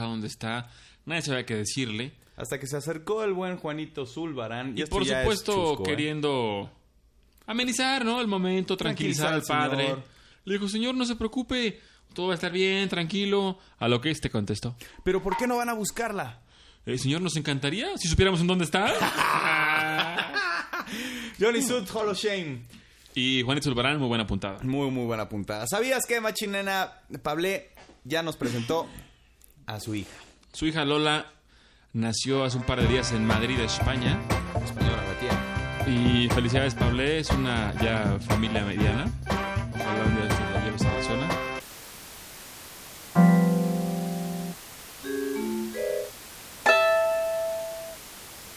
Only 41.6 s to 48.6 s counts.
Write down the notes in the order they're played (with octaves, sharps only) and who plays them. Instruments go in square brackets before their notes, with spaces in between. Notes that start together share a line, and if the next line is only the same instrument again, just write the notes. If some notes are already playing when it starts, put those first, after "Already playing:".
[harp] F3 G3 B3 B6
[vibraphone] C#4 G4 G#4
A3 F4
G#4 B4 C5 D5 D#5
[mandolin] E5 A5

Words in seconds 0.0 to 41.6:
¿Dónde está? Nadie sabía qué decirle. Hasta que se acercó el buen Juanito Zulbarán. Y por supuesto chusco, ¿eh? queriendo amenizar, ¿no? El momento, tranquilizar, Tranquilizar al al padre. señor. Le dijo, señor, no se preocupe, todo va a estar bien, tranquilo. A lo que este contestó, Pero ¿por qué no van a buscarla? "Eh, señor, nos encantaría si supiéramos en dónde está. Johnny Sud, Hall of Shame. y Juanito Zulbarán, muy buena puntada. Muy, muy buena puntada. ¿Sabías que Machinena Pablé ya nos presentó a su hija? Su hija Lola nació hace un par de días en Madrid, España. Española, la tía. Y felicidades, Pablé, es una ya familia mediana. Ojalá un día de estos la lleves a la zona.